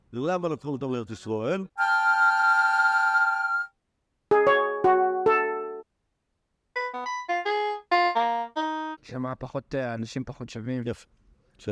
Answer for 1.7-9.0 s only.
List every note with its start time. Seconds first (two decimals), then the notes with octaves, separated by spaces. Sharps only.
1.78 G5 A5 F6
4.31 G#4
4.47 C#5
4.84 F#4
5.26 A4
6.75 B4
6.94 B3
7.06 B5
7.29 F4
7.45 G#4
7.91 F4
8.15 A#3
8.56 D#4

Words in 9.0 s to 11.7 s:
שמה פחות, אנשים פחות שווים. יפה.